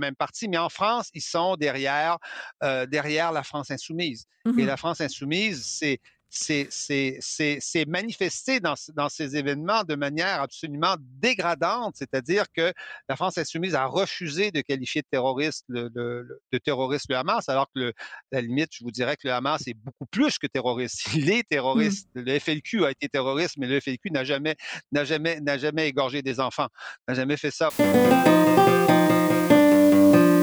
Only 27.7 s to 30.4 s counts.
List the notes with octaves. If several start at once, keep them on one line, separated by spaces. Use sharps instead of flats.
G2 D4
B3
F3
C4
F3 D#4
F3
G4
F3
F3 D#4
F3
F3
G2 D4
G2
G2
F3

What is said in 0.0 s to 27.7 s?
mêmes partis. Mais en France, ils sont derrière, euh, derrière la France insoumise. Et mm-hmm. la France insoumise, c'est c'est manifesté dans, dans ces événements de manière absolument dégradante, c'est-à-dire que la France insoumise a refusé de qualifier de terroriste le, le, de terroriste le Hamas, alors que le, la limite, je vous dirais que le Hamas est beaucoup plus que terroriste. Il est terroriste. Mm. Le FLQ a été terroriste, mais le FLQ n'a jamais n'a jamais n'a jamais égorgé des enfants, n'a jamais fait ça.